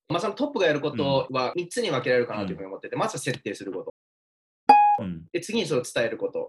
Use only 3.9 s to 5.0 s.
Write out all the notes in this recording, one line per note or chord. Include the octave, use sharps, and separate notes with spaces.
G#5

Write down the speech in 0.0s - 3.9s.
まあ、そのトップがやることは3つに分けられるかなというふうに思ってて、まずは設定すること。